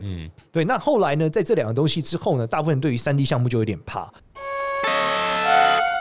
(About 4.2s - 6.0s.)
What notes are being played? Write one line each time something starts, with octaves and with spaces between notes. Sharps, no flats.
C#5
A4 D#5
F5 F#5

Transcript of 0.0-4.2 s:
嗯，对。那后来呢？在这两个东西之后呢？大部分对于三 D 项目就有点怕。